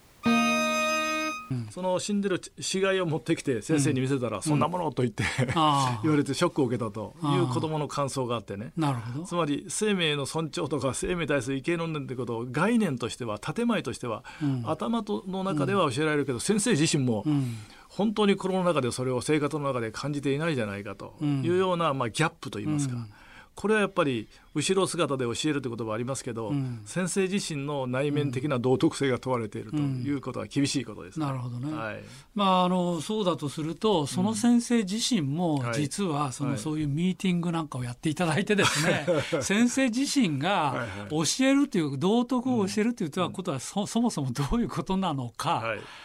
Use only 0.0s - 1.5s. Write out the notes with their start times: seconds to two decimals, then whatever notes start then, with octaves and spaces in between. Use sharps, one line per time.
0.26 A#3 D#4 D#6